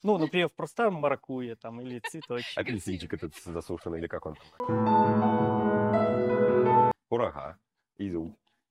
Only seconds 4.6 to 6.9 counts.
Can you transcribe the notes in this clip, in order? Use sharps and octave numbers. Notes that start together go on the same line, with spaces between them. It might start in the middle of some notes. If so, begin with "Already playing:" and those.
Already playing: B3 B5
A2
G#3 A5
A2
B3 F#5
A2
G#3
A2
B3 E5
B2
G#3 B4
B2
B3 A4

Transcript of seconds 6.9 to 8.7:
Курага. Изюм.